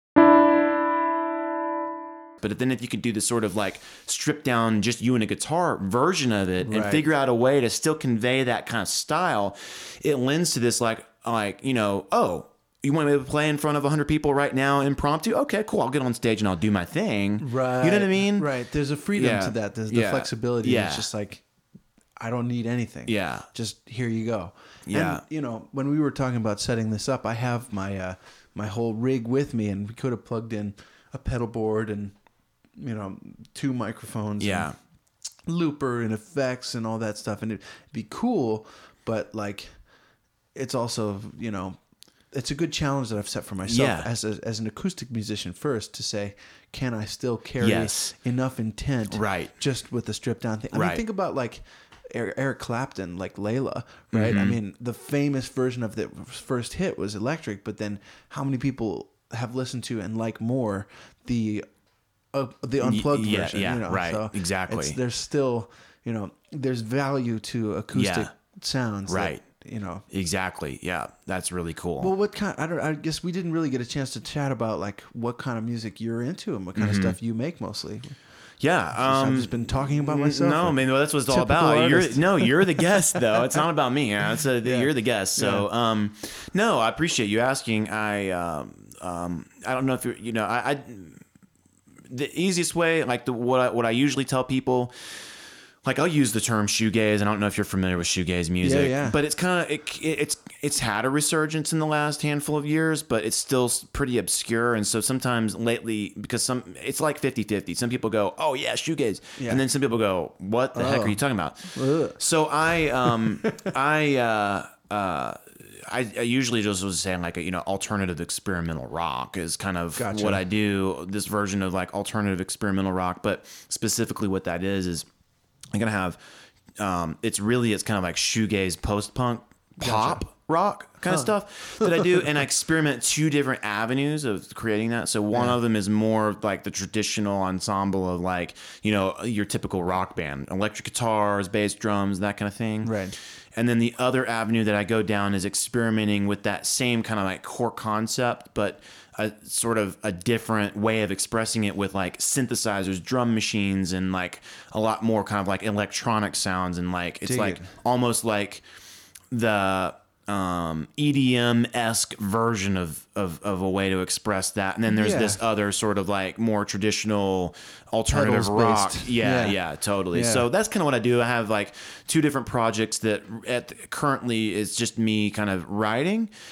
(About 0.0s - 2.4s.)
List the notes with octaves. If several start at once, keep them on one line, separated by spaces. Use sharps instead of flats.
D4 E4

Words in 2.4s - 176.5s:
but then if you could do the sort of like stripped down just you and a guitar version of it and figure out a way to still convey that kind of style it lends to this like like you know oh you want me to play in front of 100 people right now impromptu okay cool i'll get on stage and i'll do my thing Right. you know what i mean Right. There's a freedom Yeah. to that. There's the Yeah. flexibility. Yeah. It's just like I don't need anything. Yeah. Just here you go. Yeah. And, you know, when we were talking about setting this up, I have my uh my whole rig with me and we could have plugged in a pedal board and you know, two microphones. yeah And looper and effects and all that stuff and it'd be cool, but like it's also, you know, it's a good challenge that I've set for myself Yeah. as a, as an acoustic musician first to say, can I still carry Yes. enough intent, Right. Just with the stripped down thing. I mean, think about like Eric, Clapton, like Layla, right? I mean, the famous version of the first hit was electric, but then how many people have listened to and like more the uh, the unplugged yeah, version? yeah, you know? right, So exactly. there's still, you know, there's value to acoustic Yeah. sounds, that, Right. you know, exactly yeah that's really cool well, what kind? I don't. I guess we didn't really get a chance to chat about like what kind of music you're into and what kind of stuff you make mostly. Yeah I've um just been talking about myself. No, I mean well, that's what it's all about. artist. You're no, you're the guest though. It's not about me. It's a, Yeah. You're the guest. So, Yeah. um, no, I appreciate you asking. I, um, um, I don't know if you're, you know, I, I the easiest way, like the what I, what I usually tell people. Like I'll use the term shoegaze. I don't know if you're familiar with shoegaze music, yeah. but it's kind of it, it's it's had a resurgence in the last handful of years, but it's still pretty obscure. And so sometimes lately, because some it's like 50-50. Some people go, "Oh yeah, shoegaze," Yeah. and then some people go, "What the heck Oh. are you talking about?" Ugh. So I um I uh uh I, I usually just was saying like a, you know alternative experimental rock is kind of Gotcha. what I do. This version of like alternative experimental rock, but specifically what that is is I'm gonna have um it's really it's kind of like shoegaze post punk pop rock kind of stuff that I do and I experiment two different avenues of creating that. So one Yeah. of them is more like the traditional ensemble of like, you know, your typical rock band, electric guitars, bass drums, that kind of thing. Right. And then the other avenue that I go down is experimenting with that same kind of like core concept, but a sort of a different way of expressing it with like synthesizers, drum machines, and like a lot more kind of like electronic sounds. And like, it's Dig like it. almost like the um, EDM esque version of, of of a way to express that. And then there's Yeah. this other sort of like more traditional alternative rock. Pedals-based. Yeah, Yeah. yeah, totally. Yeah. So that's kind of what I do. I have like two different projects that at currently is just me kind of writing.